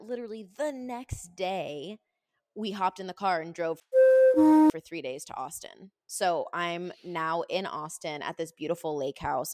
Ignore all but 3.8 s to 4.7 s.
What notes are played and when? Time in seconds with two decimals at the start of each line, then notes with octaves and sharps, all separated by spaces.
3.94 C5
4.35 D#4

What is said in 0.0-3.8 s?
literally the next day we hopped in the car and drove